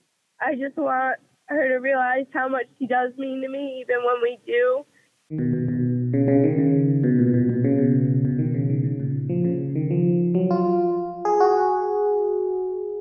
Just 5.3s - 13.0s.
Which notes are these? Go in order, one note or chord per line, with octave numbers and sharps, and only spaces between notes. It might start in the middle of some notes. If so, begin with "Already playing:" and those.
Already playing: D#3
B2
B2
B2
C#3
C#3
D#3
C#3
B2
A#2
B2
B2
C#3
B2
B2
D#3
C#3
D#3
C#3
A#2
F3
C#3
D#3
F3
F#3
F4
G#4
F#4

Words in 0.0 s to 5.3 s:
I just want her to realize how much she does mean to me, even when we do